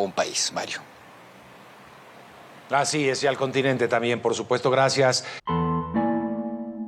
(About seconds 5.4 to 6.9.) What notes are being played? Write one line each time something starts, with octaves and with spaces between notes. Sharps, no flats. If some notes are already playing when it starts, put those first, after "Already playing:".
E2 B3 A4 A5 B5 C6
A3 A#3 E4 D5 G#5